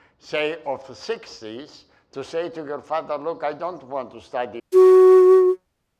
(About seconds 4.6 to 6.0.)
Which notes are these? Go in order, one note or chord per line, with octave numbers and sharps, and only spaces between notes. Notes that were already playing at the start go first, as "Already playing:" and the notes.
F#4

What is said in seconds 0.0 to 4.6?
say, of the 60s, to say to your father, look, I don't want to study